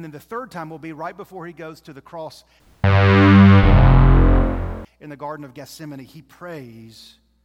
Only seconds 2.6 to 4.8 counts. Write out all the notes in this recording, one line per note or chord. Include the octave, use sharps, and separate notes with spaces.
G2
F1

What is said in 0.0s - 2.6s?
then the third time will be right before he goes to the cross